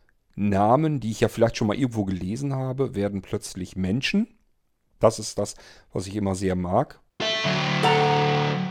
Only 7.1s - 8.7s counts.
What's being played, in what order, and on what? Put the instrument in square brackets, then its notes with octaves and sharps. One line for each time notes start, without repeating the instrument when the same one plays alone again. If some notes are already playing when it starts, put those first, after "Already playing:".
[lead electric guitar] A4 E5
D3 F#3
[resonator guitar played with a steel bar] A4 F#5 A#5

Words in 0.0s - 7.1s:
Namen, die ich ja vielleicht schon mal irgendwo gelesen habe, werden plötzlich Menschen. Das ist das, was ich immer sehr mag.